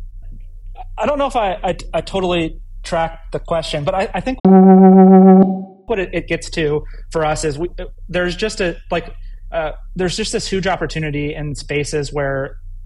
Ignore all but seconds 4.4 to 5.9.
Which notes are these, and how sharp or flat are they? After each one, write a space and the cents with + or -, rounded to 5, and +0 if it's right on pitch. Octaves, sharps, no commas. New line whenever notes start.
F#3 +40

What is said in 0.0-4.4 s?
I don't know if I, I, I totally track the question, but I, I think